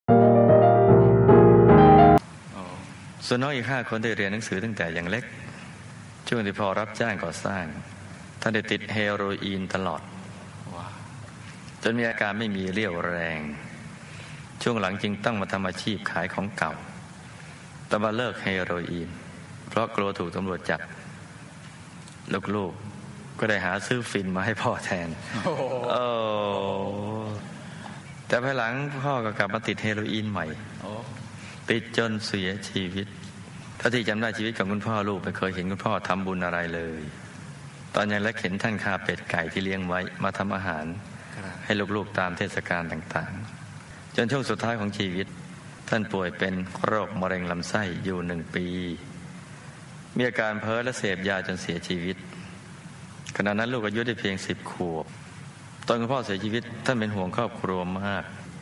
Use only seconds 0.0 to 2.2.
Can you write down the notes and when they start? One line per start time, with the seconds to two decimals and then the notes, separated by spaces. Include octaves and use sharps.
0.08 A#2 G3 A#3 F5
0.22 D#5
0.35 D5
0.48 A#2 G3 A#3 D#5
0.62 F5
0.75 G4
0.88 C2 A#2 F3 A#3
1.28 C2 A#2 F3 A#3 G#4
1.68 D#2 D#3 G#3 G#4
1.78 G5
1.88 G5
1.98 F5